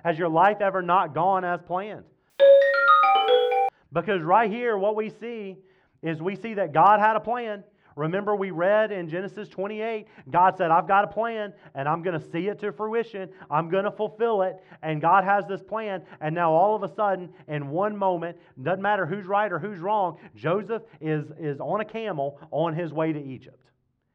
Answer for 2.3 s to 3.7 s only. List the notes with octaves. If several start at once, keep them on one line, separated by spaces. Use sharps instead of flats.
C#5
A#6
F6
D#6
G5
A4
B4
G5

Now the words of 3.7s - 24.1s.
Because right here, what we see is we see that God had a plan. Remember, we read in Genesis 28, God said, I've got a plan and I'm going to see it to fruition. I'm going to fulfill it. And God has this plan. And now, all of a sudden, in one moment, doesn't matter who's right or who's wrong, Joseph is, is on a camel on his way to Egypt.